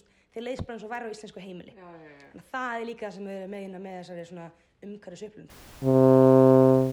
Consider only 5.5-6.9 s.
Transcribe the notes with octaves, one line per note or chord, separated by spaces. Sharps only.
C3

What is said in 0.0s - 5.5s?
þeir leiðs bara eins og væri á íslensku heimili Já, já, já. Það er líka það sem við erum meina með þessari umhverfis upplifun.